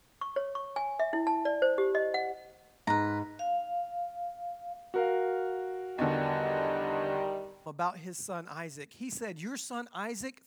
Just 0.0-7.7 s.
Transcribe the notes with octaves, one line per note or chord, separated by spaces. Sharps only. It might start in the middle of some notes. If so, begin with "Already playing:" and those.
C#6
C#5
C#6
G#5
E5
E4
A5
D5
C5
G4
D#5
F#5
G#2 B4 A#5
F5
F#4 A#4 F5
E2 D3 D#3 G3 D#5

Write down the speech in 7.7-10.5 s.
about his son Isaac? He said, Your son Isaac,